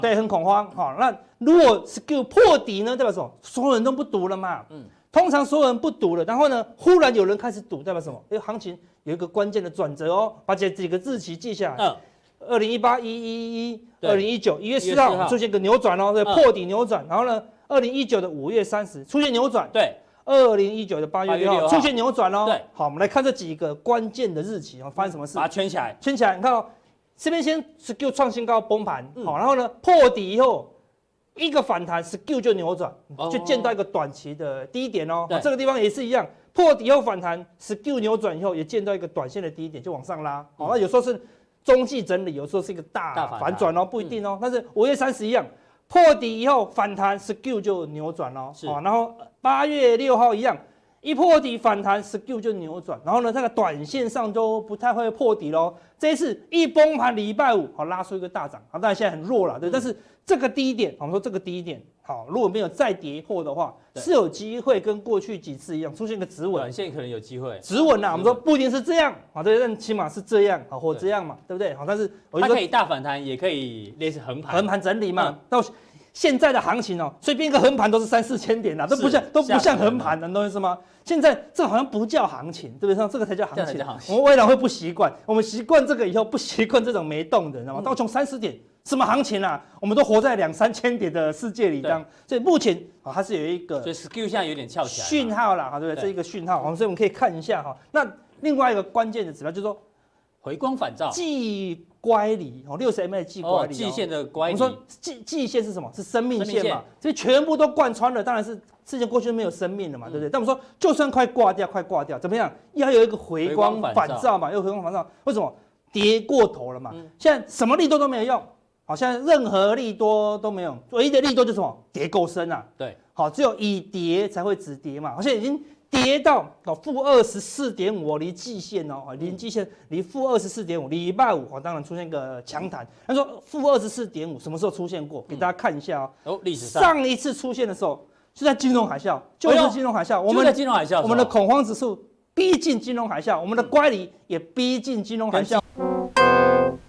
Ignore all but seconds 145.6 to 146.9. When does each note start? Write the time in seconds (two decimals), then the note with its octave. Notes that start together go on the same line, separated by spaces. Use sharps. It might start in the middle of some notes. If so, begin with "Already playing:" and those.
145.77 F#3 B3 C4
146.17 F2 C3 B3 C5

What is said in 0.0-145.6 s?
对，很恐慌。好，那如果是给我破底呢，代表什么？所有人都不赌了嘛。嗯，通常所有人不赌了，然后呢，忽然有人开始赌，代表什么？哎，行情有一个关键的转折哦，把这几个日期记下来。嗯，二零一八一一一，二零一九一月四号出现个扭转哦，对，破底扭转。然后呢，二零一九的五月三十出现扭转。对。二零一九的八月六号出现扭转哦。对，好，我们来看这几个关键的日期哦，发生什么事？把它圈起来，圈起来。你看哦，这边先是 Q 创新高崩盘，好，然后呢破底以后 一个反弹是 Q 就扭转，就见到一个短期的低点哦。这个地方也是一样，破底后反弹是 Q 扭转以后也见到一个短线的低点，就往上拉。好，那有时候是中继整理，有时候是一个大反转哦，不一定哦。但是五月三十一样。破底以后反弹，SKU 就扭转了，是。然后八月六号一样，一破底反弹，SKU 就扭转，然后呢，这个短线上都不太会破底喽。这一次一崩盘，礼拜五好拉出一个大涨，好，当然现在很弱了，对，嗯、但是这个低点，我们说这个低点。好，如果没有再跌破的话，是有机会跟过去几次一样出现个止稳，短线可能有机会止稳呐。我们说不一定是这样，好，对，但起码是这样，好或这样嘛，对，不对？好，但是我它可以大反弹，也可以类似横盘，横盘整理嘛。嗯、到现在的行情哦，随便一个横盘都是三四千点啦，都不像都不像横盘的，懂意思吗？现在这好像不叫行情，对不对？像这个才叫行情。行情我们未来会不习惯，我们习惯这个以后不习惯这种没动的，知道吗？道琼三十点。什么行情啊？我们都活在两三千点的世界里，这样。所以目前啊，它是有一个，所以 SKU 现在有点翘起来。讯号啦，哈，对不对？这一个讯号，所以我们可以看一下哈。那另外一个关键的指标就是说，回光返照，季乖离哦，六十 MA 季乖离，季线的乖离。我们说季季线是什么？是生命线嘛？所以全部都贯穿了，当然是之前过去都没有生命了嘛，对不对？但我们说，就算快挂掉，快挂掉，怎么样？要有一个回光返照嘛，有回光返照。为什么？跌过头了嘛。现在什么力度都没有用。好像任何利多都没有，唯一的利多就是什么？跌够深啊。对，好，只有以跌才会止跌嘛。好像已经跌到哦负二十四点五，离季线哦，离季线离负二十四点五。礼拜五哦，当然出现个强弹。他说负二十四点五什么时候出现过？给大家看一下哦。哦，历史上上一次出现的时候就在金融海啸，就是金融海啸。我们在金融海啸，我们的恐慌指数逼近金融海啸，我们的乖离也逼近金融海啸。